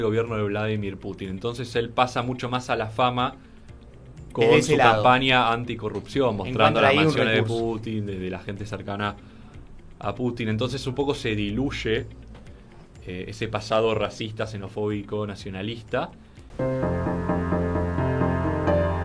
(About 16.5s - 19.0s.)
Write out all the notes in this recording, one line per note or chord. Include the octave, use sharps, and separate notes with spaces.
C3 C5
F2
F2
F2
F2
F2
C3
F2
D#3
F2 D5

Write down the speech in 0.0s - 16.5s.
gobierno de Vladimir Putin. Entonces él pasa mucho más a la fama con Desde su lado. campaña anticorrupción, mostrando las mansiones de. Putin, de, de la gente cercana a Putin. Entonces un poco se diluye eh, ese pasado racista, xenofóbico, nacionalista